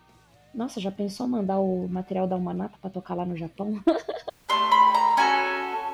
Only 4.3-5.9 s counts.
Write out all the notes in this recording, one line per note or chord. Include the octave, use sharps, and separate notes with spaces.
A3 D4 G4 C6
B5
A#5
C#4 F#4 A4 G#5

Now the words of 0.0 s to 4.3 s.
Nossa, já pensou mandar o material da Almanata pra tocar lá no Japão?